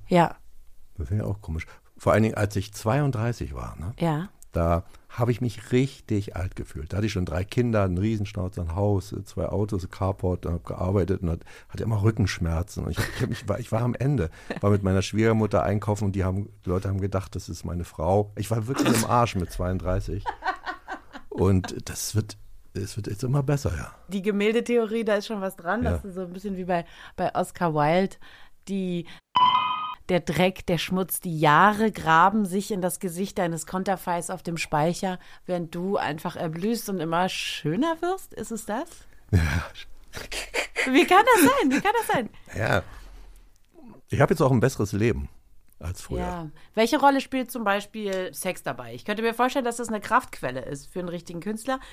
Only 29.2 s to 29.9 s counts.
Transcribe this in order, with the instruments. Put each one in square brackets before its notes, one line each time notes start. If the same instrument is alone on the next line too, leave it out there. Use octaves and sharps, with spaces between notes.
[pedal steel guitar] B5
C6
D#6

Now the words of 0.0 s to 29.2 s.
Ja, Das finde ich auch komisch. Vor allen Dingen, als ich 32 war, ne? ja. Da habe ich mich richtig alt gefühlt. Da hatte ich schon drei Kinder, einen Riesenschnauzer, ein Haus, zwei Autos, ein Carport, habe gearbeitet und hat- hatte immer Rückenschmerzen. Und ich, ich, mich, war, ich war am Ende. War mit meiner Schwiegermutter einkaufen und die, haben, die Leute haben gedacht, das ist meine Frau. Ich war wirklich im Arsch mit 32. Und das wird, es wird jetzt immer besser, ja. die Gemäldetheorie, da ist schon was dran. Ja. Das ist so ein bisschen wie bei, bei Oscar Wilde. Die,